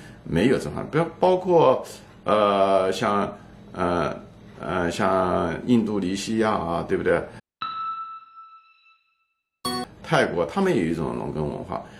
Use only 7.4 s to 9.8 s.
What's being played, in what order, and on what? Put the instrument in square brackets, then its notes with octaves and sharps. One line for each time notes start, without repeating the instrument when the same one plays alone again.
[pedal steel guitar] E6
[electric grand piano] B3 F#4 [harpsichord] C#6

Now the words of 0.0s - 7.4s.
没有这方面，比如包括呃像呃呃像印度尼西亚啊，对不对？